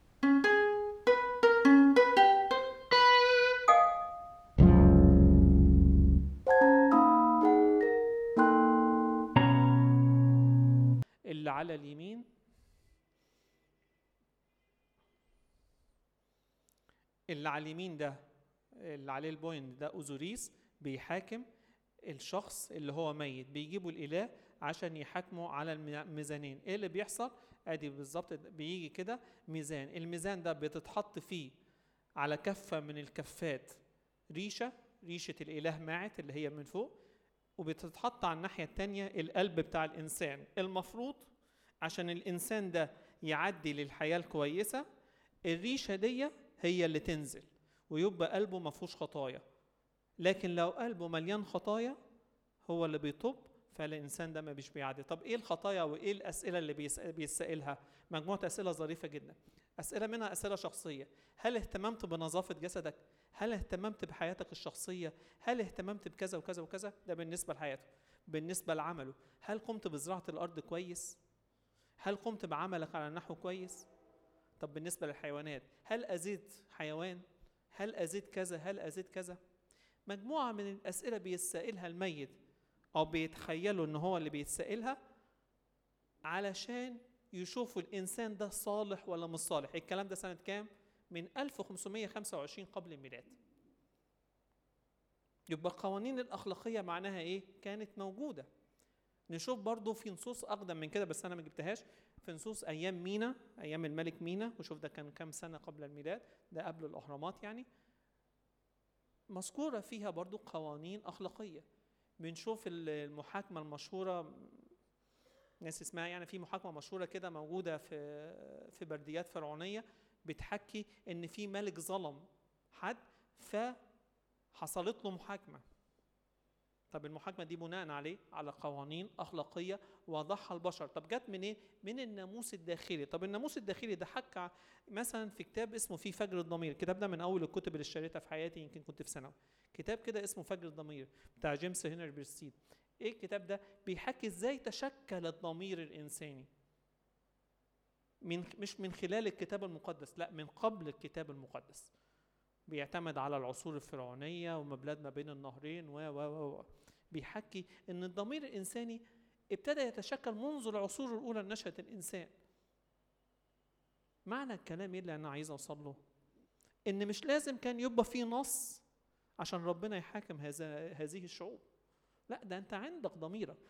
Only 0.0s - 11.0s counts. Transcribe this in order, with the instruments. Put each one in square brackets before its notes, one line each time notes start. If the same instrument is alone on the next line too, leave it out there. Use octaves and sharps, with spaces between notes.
[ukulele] C#4
G#4
B4
A#4
C#4
B4
G4
C5
[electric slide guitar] B4
[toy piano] D#5 F5 F#5 G#5 D#6
[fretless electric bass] F1 C#2 F#2 F3
[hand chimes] C5 F#5 A5 G#6
C#4 A#5
A#3 D#4 F5 B5 D#6 E6
D#4 G#4 F#5
A#4 A#6
A#3 D#4 A4 G5 C6 F#6
[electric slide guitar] B2 B3 C#4 C#5 A#5